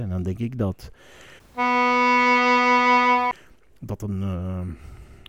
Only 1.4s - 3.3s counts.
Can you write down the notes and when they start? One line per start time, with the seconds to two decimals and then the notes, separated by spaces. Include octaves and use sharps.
1.57 B3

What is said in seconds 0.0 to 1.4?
En dan denk ik dat,